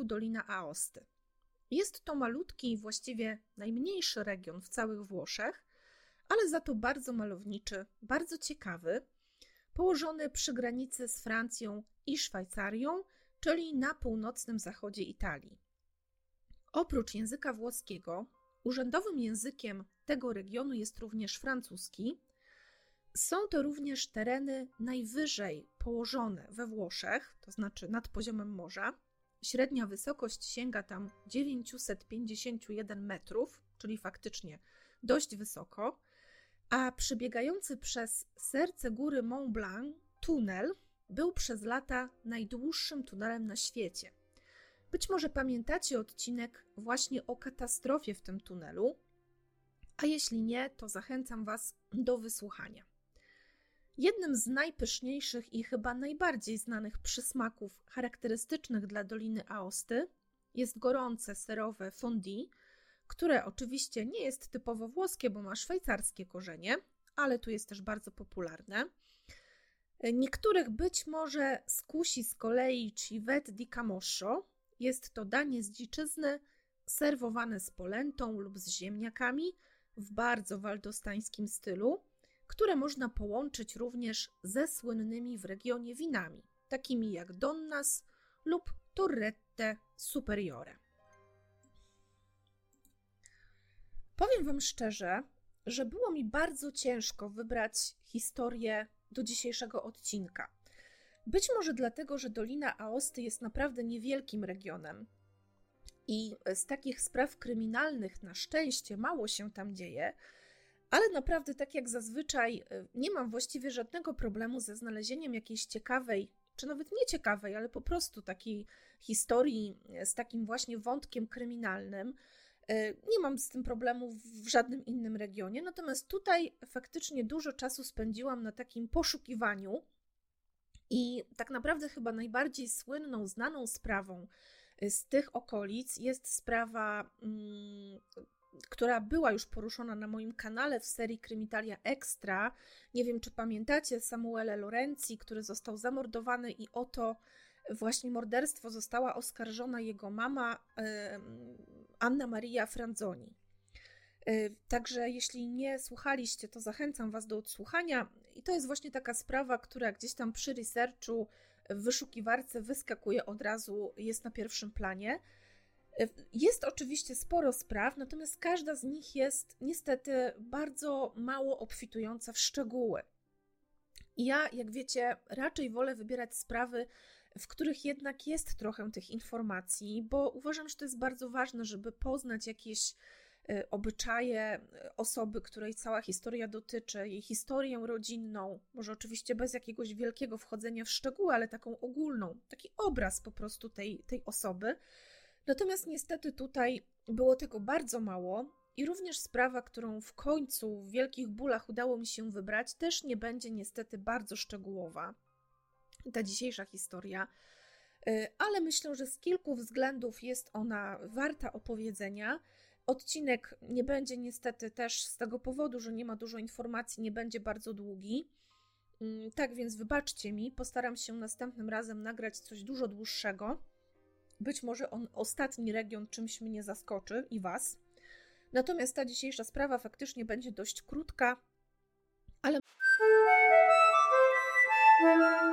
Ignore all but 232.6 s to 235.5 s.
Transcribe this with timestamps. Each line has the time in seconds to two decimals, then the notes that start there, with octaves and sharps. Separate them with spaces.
232.81 G6
233.00 A4
233.26 F#5
233.50 E5
233.67 E6
233.92 D6
234.11 C5
234.32 B6
234.69 A5
235.01 E4
235.18 F6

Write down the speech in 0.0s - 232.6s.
Dolina Aosty. Jest to malutki, właściwie najmniejszy region w całych Włoszech, ale za to bardzo malowniczy, bardzo ciekawy, położony przy granicy z Francją i Szwajcarią, czyli na północnym zachodzie Italii. Oprócz języka włoskiego, urzędowym językiem tego regionu jest również francuski. Są to również tereny najwyżej położone we Włoszech, to znaczy nad poziomem morza. Średnia wysokość sięga tam 951 metrów, czyli faktycznie dość wysoko, a przebiegający przez serce góry Mont Blanc tunel był przez lata najdłuższym tunelem na świecie. Być może pamiętacie odcinek właśnie o katastrofie w tym tunelu, a jeśli nie, to zachęcam Was do wysłuchania. Jednym z najpyszniejszych i chyba najbardziej znanych przysmaków charakterystycznych dla Doliny Aosty jest gorące serowe fondue, które oczywiście nie jest typowo włoskie, bo ma szwajcarskie korzenie, ale tu jest też bardzo popularne. Niektórych być może skusi z kolei civet di camoscio, jest to danie z dziczyzny serwowane z polentą lub z ziemniakami w bardzo waldostańskim stylu, które można połączyć również ze słynnymi w regionie winami, takimi jak Donnas lub Torrette Superiore. Powiem Wam szczerze, że było mi bardzo ciężko wybrać historię do dzisiejszego odcinka. Być może dlatego, że Dolina Aosty jest naprawdę niewielkim regionem. I z takich spraw kryminalnych na szczęście mało się tam dzieje, ale naprawdę, tak jak zazwyczaj, e, nie mam właściwie żadnego problemu ze znalezieniem jakiejś ciekawej, czy nawet nieciekawej, ale po prostu takiej historii e, z takim właśnie wątkiem kryminalnym. E, nie mam z tym problemu w żadnym innym regionie, natomiast tutaj faktycznie dużo czasu spędziłam na takim poszukiwaniu i tak naprawdę chyba najbardziej słynną, znaną sprawą y, z tych okolic jest sprawa, mm, która była już poruszona na moim kanale w serii Krymitalia Extra. Nie wiem, czy pamiętacie Samuele Lorenzi, który został zamordowany i oto właśnie morderstwo została oskarżona jego mama Anna Maria Franzoni. Y, także jeśli nie słuchaliście, to zachęcam Was do odsłuchania. I to jest właśnie taka sprawa, która gdzieś tam przy researchu w wyszukiwarce wyskakuje od razu, jest na pierwszym planie. Y, jest oczywiście sporo spraw, natomiast każda z nich jest niestety bardzo mało obfitująca w szczegóły. I ja, jak wiecie, raczej wolę wybierać sprawy, w których jednak jest trochę tych informacji, bo uważam, że to jest bardzo ważne, żeby poznać jakieś obyczaje y, osoby, której cała historia dotyczy, jej historię rodzinną, może oczywiście bez jakiegoś wielkiego wchodzenia w szczegóły, ale taką ogólną, taki obraz po prostu tej, tej osoby. Natomiast niestety tutaj było tego bardzo mało. I również sprawa, którą w końcu w wielkich bólach udało mi się wybrać, też nie będzie niestety bardzo szczegółowa. Ta dzisiejsza historia, y, ale myślę, że z kilku względów jest ona warta opowiedzenia. Odcinek nie będzie niestety też z tego powodu, że nie ma dużo informacji, nie będzie bardzo długi. Mm, tak więc wybaczcie mi, postaram się następnym razem nagrać coś dużo dłuższego. Być może on ostatni region czymś mnie zaskoczy i was. Natomiast ta dzisiejsza sprawa faktycznie będzie dość krótka, ale